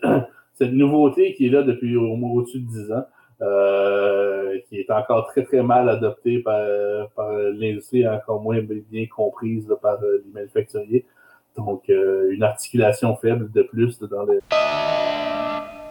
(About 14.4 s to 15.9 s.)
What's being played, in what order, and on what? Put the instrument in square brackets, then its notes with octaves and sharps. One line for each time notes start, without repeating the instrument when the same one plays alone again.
[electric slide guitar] D4 E5 [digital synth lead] D#5